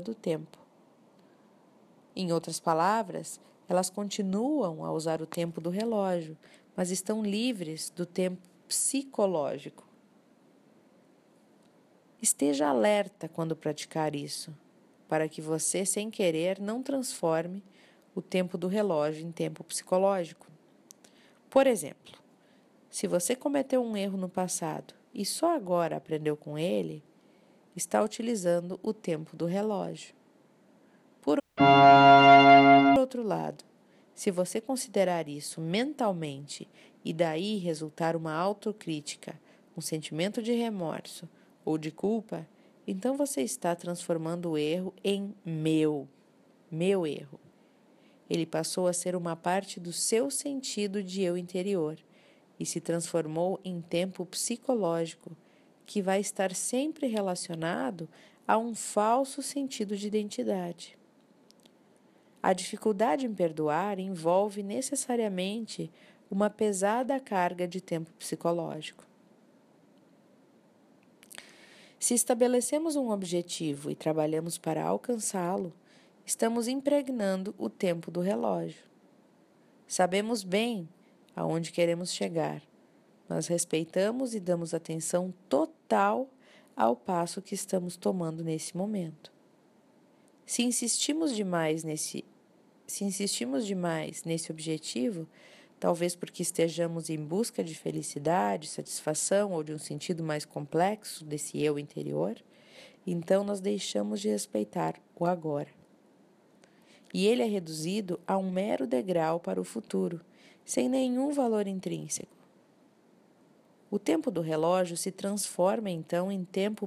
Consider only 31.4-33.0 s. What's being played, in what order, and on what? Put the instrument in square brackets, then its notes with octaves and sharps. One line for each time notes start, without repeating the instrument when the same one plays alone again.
[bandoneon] C#3 [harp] C#4 [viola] F5